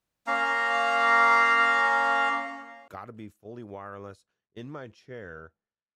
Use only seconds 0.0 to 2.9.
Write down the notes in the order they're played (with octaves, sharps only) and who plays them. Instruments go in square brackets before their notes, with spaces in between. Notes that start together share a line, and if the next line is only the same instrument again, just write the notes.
[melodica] A#3 C#4 F5 A#5